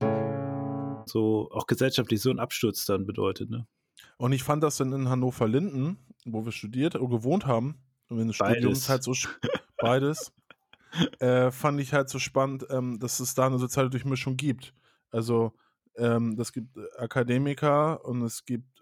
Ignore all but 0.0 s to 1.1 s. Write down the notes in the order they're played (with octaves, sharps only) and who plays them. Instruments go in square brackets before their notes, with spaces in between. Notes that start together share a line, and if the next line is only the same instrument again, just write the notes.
[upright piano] A2 A3 C#4 [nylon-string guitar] C#3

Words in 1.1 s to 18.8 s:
so auch gesellschaftlich so ein Absturz dann bedeutet, ne? Und ich fand das dann in Hannover-Linden, wo wir studiert oder gewohnt haben, und in der Beides. Studiumzeit so beides, äh, fand ich halt so spannend, ähm, dass es da eine soziale Durchmischung gibt. Also ähm, das gibt äh, Akademiker und es gibt